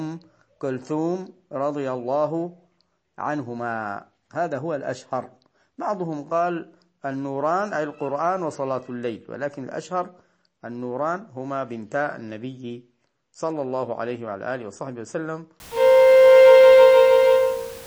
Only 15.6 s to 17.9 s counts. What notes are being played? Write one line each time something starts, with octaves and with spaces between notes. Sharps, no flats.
A#4 C5